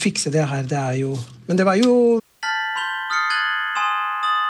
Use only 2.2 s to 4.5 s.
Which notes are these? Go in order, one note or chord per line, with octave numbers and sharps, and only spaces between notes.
A5 F6 G6 A6 B6 F#7
B5 C6 G6 F7 G7
D#6 F6 A6 C7 C#7
F#6 G#6 A6 D#7 F#7 G7
G#5 C6 D#6 E7
D#6 A6 F#7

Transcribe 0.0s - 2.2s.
fikse det her. Det er jo Men det var jo